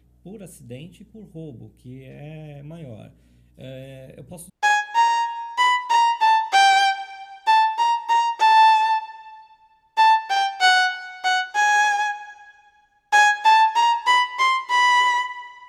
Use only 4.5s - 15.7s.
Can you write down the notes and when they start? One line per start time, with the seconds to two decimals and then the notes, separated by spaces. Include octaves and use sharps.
4.63 G#5
4.95 A#5
5.58 B5
5.89 A#5
6.21 A5
6.52 G5
7.47 A5
7.78 A#5
8.09 A#5
8.40 A5
9.98 A5
10.30 G5
10.60 F#5
11.24 F#5
11.55 G#5
13.13 G#5
13.44 A5
13.75 A#5
14.07 B5
14.39 C6
14.70 B5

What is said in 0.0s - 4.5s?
Por acidente e por roubo, que é maior. É, eu posso